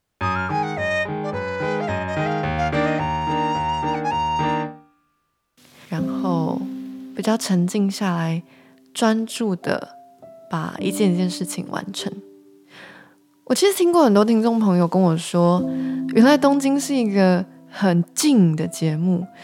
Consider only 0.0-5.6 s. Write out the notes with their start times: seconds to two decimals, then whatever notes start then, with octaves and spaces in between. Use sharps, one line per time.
0.21 F#2 D#6
0.35 F6
0.49 D#3 G#3 G#5
0.63 F#5
0.77 F#2 D#5
1.05 D#3 G#3
1.23 D5
1.33 F#2 B4
1.60 D#3 G#3
1.80 F5
1.88 F#2 D#5
2.07 D#5
2.17 D#3 G#3
2.26 F5
2.43 D#2
2.58 F5
2.72 D#3 A#3 D4 D5
2.86 D#5
2.99 D#2 A#5
3.27 D#3 A#3 D4
3.55 D#2
3.83 D#3 A#3 D4
3.94 F#5
4.03 G#5
4.11 D#2 A#5
4.39 D#3 A#3 D4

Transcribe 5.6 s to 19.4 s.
然后比较沉静下来，专注的把一件一件事情完成。我其实听过很多听众朋友跟我说，原来东京是一个。很静的节目，